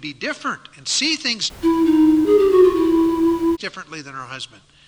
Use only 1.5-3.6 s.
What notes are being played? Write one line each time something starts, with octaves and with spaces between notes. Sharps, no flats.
E4
D#4
G#4
G4
F#4
F4
E4